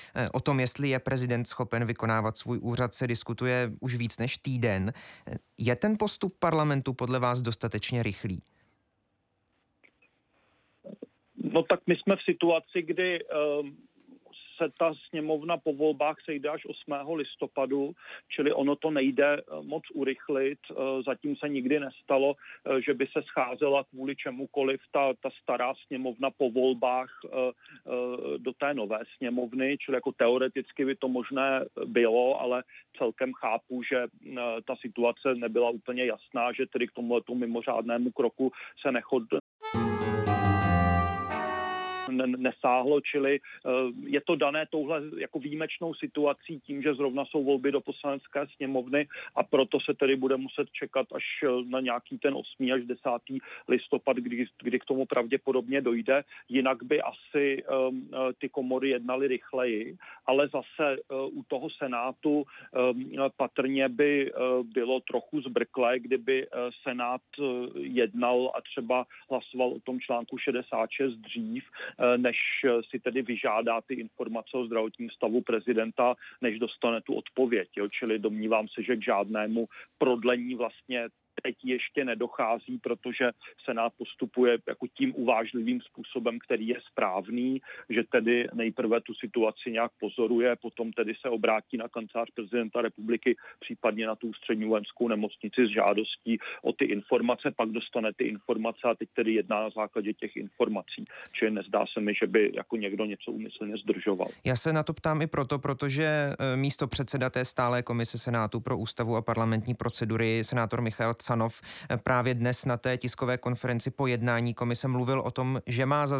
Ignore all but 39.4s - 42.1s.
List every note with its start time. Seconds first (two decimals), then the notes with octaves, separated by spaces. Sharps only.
39.63 A4
39.74 A#2 G#4
40.01 A2
40.26 G#2 G4
40.44 G2
40.61 F2
41.30 A3 D#4 F#4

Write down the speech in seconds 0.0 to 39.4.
Eh, o tom, jestli je prezident schopen vykonávat svůj úřad, se diskutuje už víc než týden. Je ten postup parlamentu podle vás dostatečně rychlý? No tak my jsme v situaci, kdy um, se ta sněmovna po volbách sejde až 8. listopadu, čili ono to nejde eh, moc urychlit. Eh, zatím se nikdy nestalo, eh, že by se scházela kvůli čemukoliv ta, ta stará sněmovna po volbách do té nové sněmovny, čili jako teoreticky by to možné bylo, ale celkem chápu, že ta situace nebyla úplně jasná, že tedy k tomuhle mimořádnému kroku se nechod,